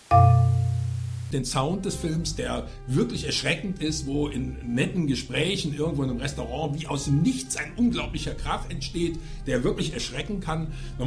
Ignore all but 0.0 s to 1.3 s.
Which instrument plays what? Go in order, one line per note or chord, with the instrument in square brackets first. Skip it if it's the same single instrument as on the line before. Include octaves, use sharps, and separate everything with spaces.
[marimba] F#2 B2 F5 D6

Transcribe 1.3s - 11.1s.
den Sound des Films, der wirklich erschreckend ist, wo in netten Gesprächen irgendwo in einem Restaurant wie aus dem Nichts ein unglaublicher Krach entsteht, der wirklich erschrecken kann, wenn